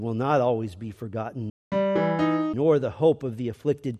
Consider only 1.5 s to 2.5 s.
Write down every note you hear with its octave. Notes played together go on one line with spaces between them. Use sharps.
G3
E3
D#4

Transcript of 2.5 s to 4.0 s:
nor the hope of the afflicted